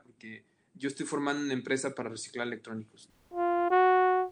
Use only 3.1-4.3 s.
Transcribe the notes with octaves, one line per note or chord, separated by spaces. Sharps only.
F4
F#4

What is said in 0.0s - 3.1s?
Porque yo estoy formando una empresa para reciclar electrónicos.